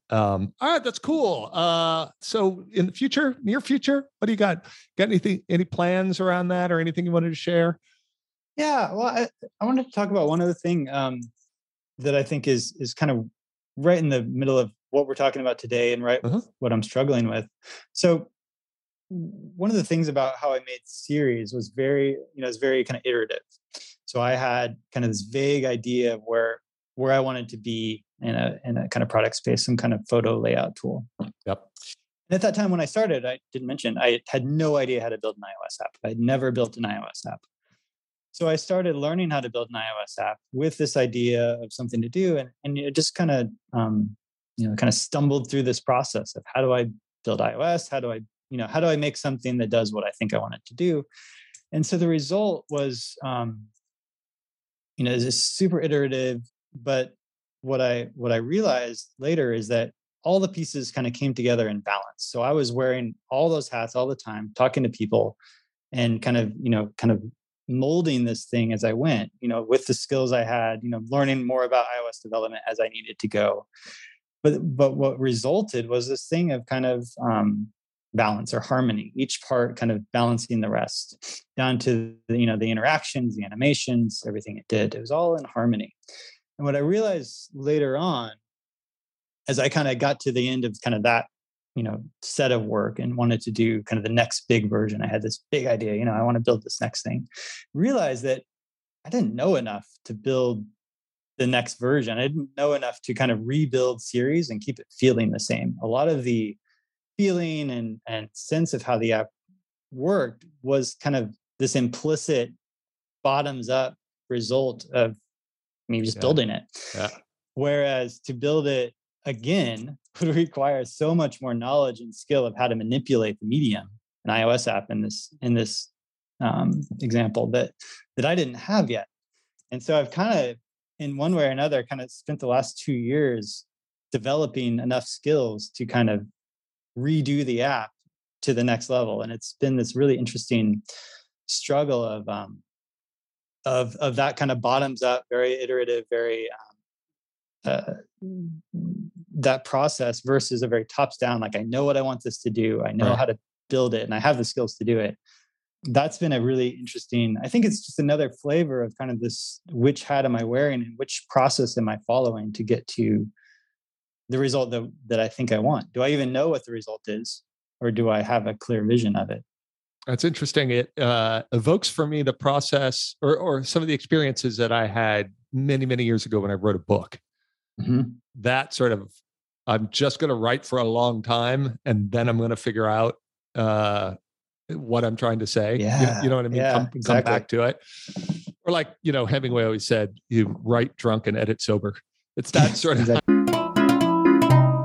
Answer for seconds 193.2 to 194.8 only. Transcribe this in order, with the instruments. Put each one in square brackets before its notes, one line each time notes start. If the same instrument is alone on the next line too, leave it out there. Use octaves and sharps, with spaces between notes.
[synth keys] G#3 C#4 F4
[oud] F4
[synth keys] F3 [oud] E4
[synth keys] G#3 C#4 F4 [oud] E4
[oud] F4
[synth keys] F3 [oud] E4
[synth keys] G#3 C#4 F4
[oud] E4
[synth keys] C3 [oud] D#4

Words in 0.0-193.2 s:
Um, all right, that's cool. Uh, so in the future, near future, what do you got? Got anything, any plans around that or anything you wanted to share? Yeah, well, I, I wanted to talk about one other thing um, that I think is is kind of right in the middle of what we're talking about today and right uh-huh. what I'm struggling with. So one of the things about how I made Ceres was very, you know, it's very kind of iterative. So I had kind of this vague idea of where where I wanted to be in a in a kind of product space, some kind of photo layout tool. Yep. And at that time when I started, I didn't mention I had no idea how to build an iOS app. I'd never built an iOS app. So I started learning how to build an iOS app with this idea of something to do, and and it just kind of um, you know kind of stumbled through this process of how do i build ios? How do i you know how do i make something that does what i think i want it to do? And so the result was um you know this super iterative but what i what i realized later is that all the pieces kind of came together in balance. So i was wearing all those hats all the time talking to people and kind of you know kind of molding this thing as i went you know with the skills i had you know learning more about ios development as i needed to go but but what resulted was this thing of kind of um, balance or harmony each part kind of balancing the rest down to the, you know the interactions the animations everything it did. It was all in harmony. And what i realized later on as i kind of got to the end of kind of that you know set of work and wanted to do kind of the next big version i had this big idea you know i want to build this next thing realized that i didn't know enough to build the next version. I didn't know enough to kind of rebuild Ceres and keep it feeling the same. A lot of the feeling and, and sense of how the app worked was kind of this implicit bottoms up result of me just yeah. building it. Yeah. Whereas to build it again would require so much more knowledge and skill of how to manipulate the medium, an iOS app in this in this um, example that that I didn't have yet. And so I've kind of in one way or another kind of spent the last two years developing enough skills to kind of redo the app to the next level. And it's been this really interesting struggle of um of of that kind of bottoms up very iterative very um, uh, that process versus a very tops down like i know what i want this to do. I know right. how to build it and i have the skills to do it that's been a really interesting i think it's just another flavor of kind of this which hat am i wearing and which process am i following to get to the result that, that i think i want? Do i even know what the result is or do i have a clear vision of it? That's interesting. It uh, evokes for me the process or, or some of the experiences that i had many many years ago when i wrote a book. Mm-hmm. that sort of i'm just going to write for a long time and then i'm going to figure out uh, what I'm trying to say. Yeah. You, you know what I mean? Yeah, come, exactly. come back to it. Or like, you know, Hemingway always said, you write drunk and edit sober. It's that sort of, exactly.